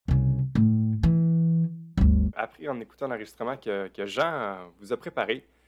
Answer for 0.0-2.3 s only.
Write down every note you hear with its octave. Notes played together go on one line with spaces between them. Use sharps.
C2 C#3
A2
E3
G1 D2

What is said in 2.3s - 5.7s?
appris en écoutant l'enregistrement que, Jean vous a préparé.